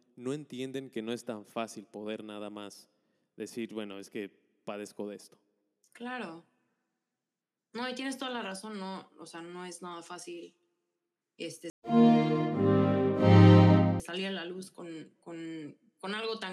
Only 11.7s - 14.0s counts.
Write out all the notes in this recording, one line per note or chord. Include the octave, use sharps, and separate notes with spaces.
D#3 A#3 F4
G#2 D#3 G3 C4
G#2 F3 C4 D#4 G4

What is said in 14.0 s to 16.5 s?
salir a la luz con, con, con algo tan